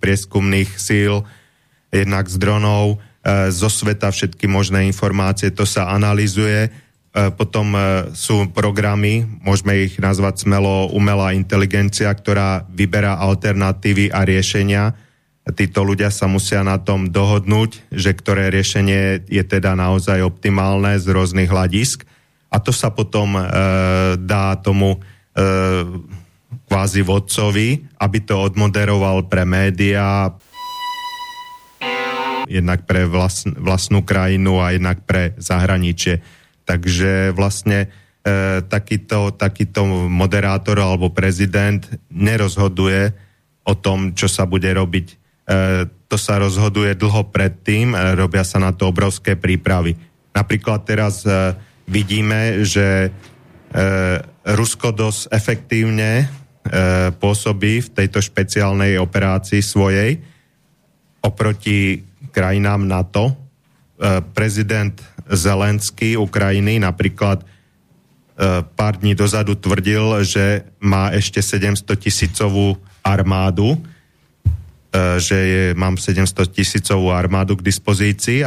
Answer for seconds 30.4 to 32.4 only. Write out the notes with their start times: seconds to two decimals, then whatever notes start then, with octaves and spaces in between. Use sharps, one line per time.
30.55 B5
31.82 C3 B3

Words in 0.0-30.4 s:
prieskumných síl, jednak z dronov, uh, zo sveta všetky možné informácie, to sa analizuje. Potom sú programy, môžeme ich nazvať smelo umelá inteligencia, ktorá vyberá alternatívy a riešenia, títo ľudia sa musia na tom dohodnúť, že ktoré riešenie je teda naozaj optimálne z rôznych hľadisk a to sa potom e, dá tomu e, kvázi vodcovi, aby to odmoderoval pre médiá,